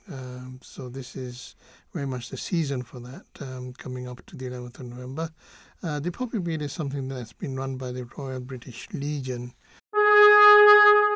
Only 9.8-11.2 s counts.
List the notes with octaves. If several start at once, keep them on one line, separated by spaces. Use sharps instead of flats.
G#4